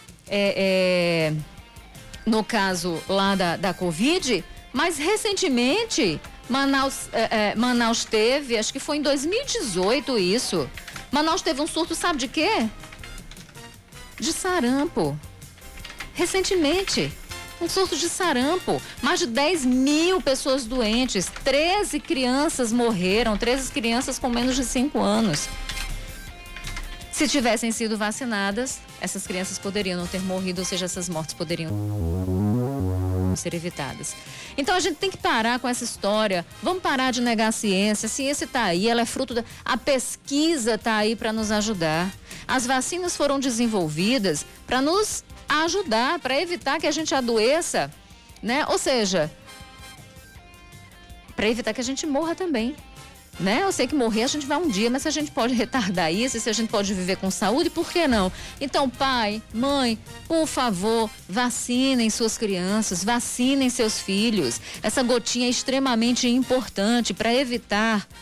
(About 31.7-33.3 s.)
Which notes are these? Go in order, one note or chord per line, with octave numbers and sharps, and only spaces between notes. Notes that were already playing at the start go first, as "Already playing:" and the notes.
Already playing: G#2
E2
F#2
F#2
G#2
B2
C#3
F#2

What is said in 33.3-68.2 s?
ser evitadas. Então a gente tem que parar com essa história. Vamos parar de negar a ciência. A ciência está aí, ela é fruto da. A pesquisa está aí para nos ajudar. As vacinas foram desenvolvidas para nos ajudar, para evitar que a gente adoeça né? Ou seja, para evitar que a gente morra também. Né? Eu sei que morrer a gente vai um dia, mas se a gente pode retardar isso, se a gente pode viver com saúde, por que não? Então, pai, mãe, por favor, vacinem suas crianças, vacinem seus filhos. Essa gotinha é extremamente importante para evitar